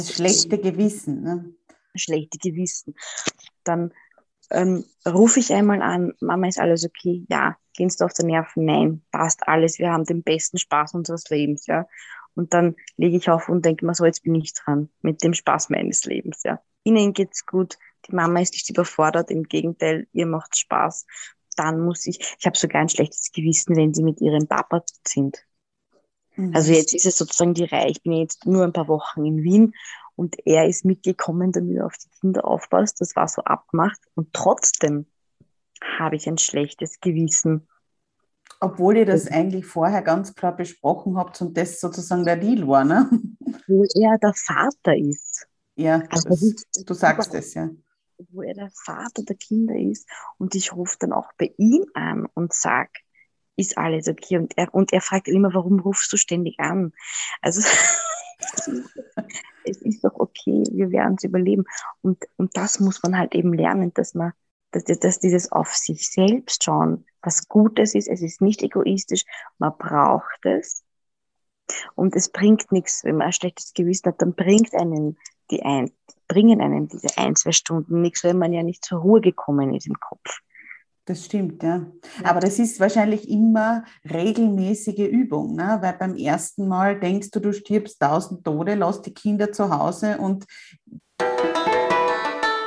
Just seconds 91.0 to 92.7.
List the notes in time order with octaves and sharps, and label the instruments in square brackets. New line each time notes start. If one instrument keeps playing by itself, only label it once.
[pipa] B2 [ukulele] G4
[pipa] B3
[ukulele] E4
[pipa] E4
[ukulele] A4
[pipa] B2
[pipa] E3 [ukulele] B4
[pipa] A3
D4
A4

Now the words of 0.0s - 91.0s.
Dieses schlechte Gewissen. Ne? Schlechte Gewissen. Dann ähm, rufe ich einmal an, Mama, ist alles okay? Ja. Gehst du auf die Nerven? Nein. Passt alles. Wir haben den besten Spaß unseres Lebens, ja. Und dann lege ich auf und denke mir so, jetzt bin ich dran mit dem Spaß meines Lebens, ja. Ihnen geht's gut, die Mama ist nicht überfordert, im Gegenteil, ihr macht Spaß. Dann muss ich, ich habe sogar ein schlechtes Gewissen, wenn sie mit ihrem Papa sind. Mhm. Also jetzt ist es sozusagen die Reihe. Ich bin jetzt nur ein paar Wochen in Wien und er ist mitgekommen, damit er auf die Kinder aufpasst. Das war so abgemacht und trotzdem habe ich ein schlechtes Gewissen. Obwohl ihr das eigentlich vorher ganz klar besprochen habt und das sozusagen der Deal war, ne? Obwohl er der Vater ist. Ja, also das, du sagst es, ja wo er der Vater der Kinder ist und ich rufe dann auch bei ihm an und sag, ist alles okay? Und er, und er fragt immer, warum rufst du ständig an? Also es ist doch okay, wir werden es überleben. Und, und das muss man halt eben lernen, dass man, dass, dass dieses auf sich selbst schauen, was Gutes ist, es ist nicht egoistisch, man braucht es. Und es bringt nichts, wenn man ein schlechtes Gewissen hat, dann bringt einen die ein, bringen einem diese ein, zwei Stunden nichts, weil man ja nicht zur Ruhe gekommen ist im Kopf. Das stimmt, ja. Aber das ist wahrscheinlich immer regelmäßige Übung, ne? weil beim ersten Mal denkst du, du stirbst tausend Tode, lass die Kinder zu Hause und